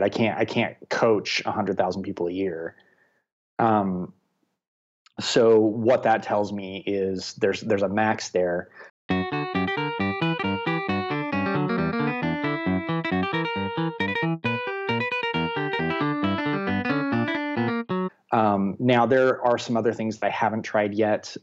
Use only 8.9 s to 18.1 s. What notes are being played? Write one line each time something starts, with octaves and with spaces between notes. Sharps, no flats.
F#2 F#4
D3 F#4
F#2 G4
G4
D3 A#4
G2 G4
E3 B4
G4
G2 A#4
E3 G4
G2 F#4
D3 D4
G2 C#4
G3
D3 F#3
A#3
E2 G3
A#3
D3
B3
E2 D4
D3 E4
F#2
E3
E4
F#2 F#4
G4
E3 A#4
A#4
G2
E3
G2 A#4
B4
A#4
E3
A#2 B4
G4
A#2 A#4
B4
B4
A#4
E2 A#4
D3 G4
A#4
E2 G4
E4
D3 D4
G2 E4
D4
D3
G3
G2 B3
B3
D3 C#4
A#2 D4
E4
D4
A#2 B3
A#3
F#3